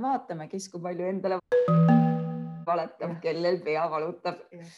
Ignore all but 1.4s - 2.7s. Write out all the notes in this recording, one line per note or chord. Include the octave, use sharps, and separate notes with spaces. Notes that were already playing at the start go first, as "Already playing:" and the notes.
B4
E3
A#3